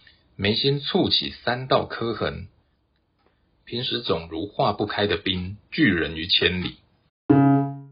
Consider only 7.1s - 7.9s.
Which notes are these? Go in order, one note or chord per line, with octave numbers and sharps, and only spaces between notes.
C#3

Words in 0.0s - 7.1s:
眉心蹙起三道磕痕。平时总如化不开的冰，拒人于千里。